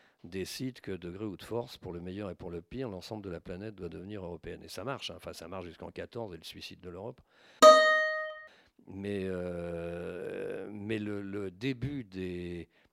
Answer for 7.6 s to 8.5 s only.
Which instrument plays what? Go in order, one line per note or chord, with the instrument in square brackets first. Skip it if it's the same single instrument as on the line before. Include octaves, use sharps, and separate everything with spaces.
[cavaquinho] D#5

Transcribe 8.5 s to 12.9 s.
Mais, euh, le, début des,